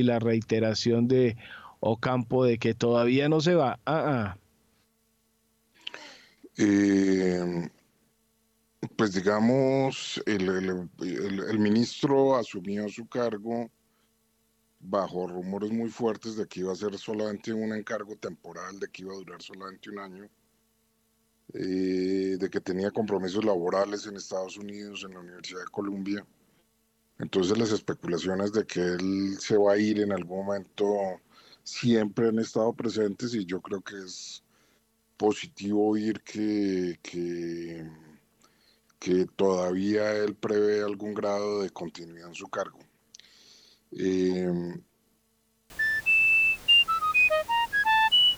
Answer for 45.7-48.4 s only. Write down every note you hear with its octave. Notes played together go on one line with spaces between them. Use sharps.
A6
E7
F7
E6
D#6
D#7
D#5
A#5
G#6
A5
F#7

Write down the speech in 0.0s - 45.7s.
la reiteración de Ocampo de que todavía no se va? Ah, ah. Eh, pues digamos, el, ministro asumió su cargo bajo rumores muy fuertes de que iba a ser solamente un encargo temporal, de que iba a durar solamente un año, eh, de que tenía compromisos laborales en Estados Unidos, en la Universidad de Columbia. Entonces las especulaciones de que él se va a ir en algún momento siempre han estado presentes y yo creo que es positivo oír que, que que todavía él prevé algún grado de continuidad en su cargo. Em,